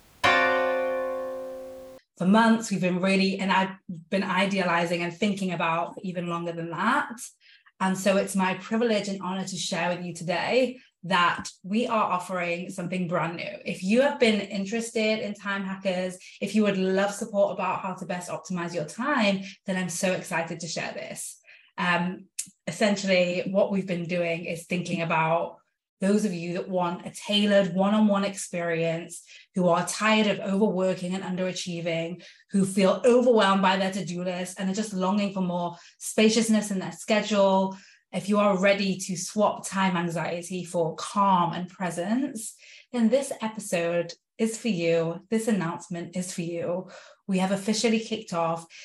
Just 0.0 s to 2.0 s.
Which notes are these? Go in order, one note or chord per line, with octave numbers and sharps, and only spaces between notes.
C4 F4 F#4 C#5 D5 A5